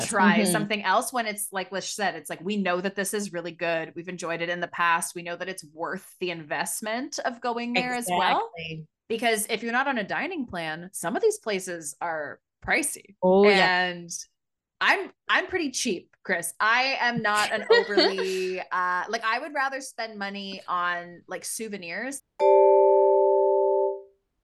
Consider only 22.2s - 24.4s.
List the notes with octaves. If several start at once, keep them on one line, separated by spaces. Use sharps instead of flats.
G4 C5 D5 A5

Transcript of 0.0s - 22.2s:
to try mm-hmm. something else when it's like Lish said, it's like we know that this is really good. We've enjoyed it in the past. We know that it's worth the investment of going there exactly. as well. Because if you're not on a dining plan, some of these places are pricey. Oh, and yeah. I'm I'm pretty cheap, Chris. I am not an overly uh like I would rather spend money on like souvenirs